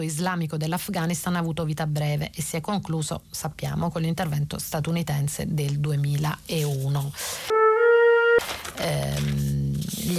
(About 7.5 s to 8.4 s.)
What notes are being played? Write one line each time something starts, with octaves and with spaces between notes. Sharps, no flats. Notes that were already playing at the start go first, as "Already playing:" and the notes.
Already playing: A4
A#4